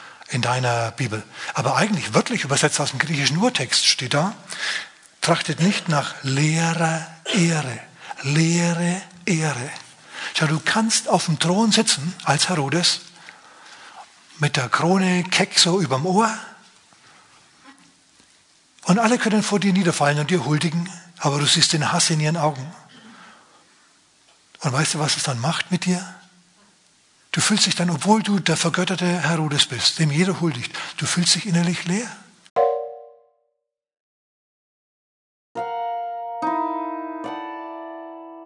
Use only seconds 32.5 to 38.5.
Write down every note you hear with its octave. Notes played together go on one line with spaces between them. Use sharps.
A#4 C#5 D5 F5 F#5 C6
A#4 F5 F#5
D#4 E4
D5 F#5 A5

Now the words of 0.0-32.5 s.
in deiner Bibel. Aber eigentlich wörtlich übersetzt aus dem griechischen Urtext steht da, trachtet nicht nach leerer Ehre. Leere Ehre. Schau, du kannst auf dem Thron sitzen als Herodes mit der Krone keck so überm Ohr. Und alle können vor dir niederfallen und dir huldigen, aber du siehst den Hass in ihren Augen. Und weißt du, was es dann macht mit dir? Du fühlst dich dann, obwohl du der vergötterte Herodes bist, dem jeder huldigt, du fühlst dich innerlich leer.